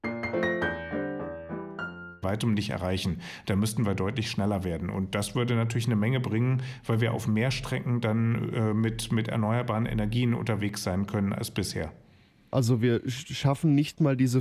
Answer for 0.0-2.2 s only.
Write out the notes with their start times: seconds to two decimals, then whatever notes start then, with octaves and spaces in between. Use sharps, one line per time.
0.04 A#2 C7
0.23 C7
0.33 F3 A3 C4
0.43 A#6
0.61 E2 G6
0.91 D3 G3 C4
1.19 E2
1.49 E3 G3
1.79 F2 F6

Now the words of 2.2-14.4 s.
weitem nicht erreichen. Da müssten wir deutlich schneller werden. Und das würde natürlich eine Menge bringen, weil wir auf mehr Strecken dann äh, mit, mit erneuerbaren Energien unterwegs sein können als bisher. Also wir schaffen nicht mal diese